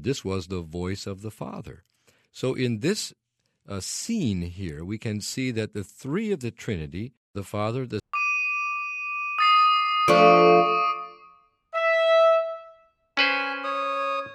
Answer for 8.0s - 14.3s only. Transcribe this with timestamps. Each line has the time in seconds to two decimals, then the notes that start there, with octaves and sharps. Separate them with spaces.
8.13 D6 D#7
9.39 D#6 A6 C7
10.08 F3 A3 D4 C#6 D#6 D7
11.74 E5
13.17 C#4 B4 C5 G#5
13.64 C#5 D#6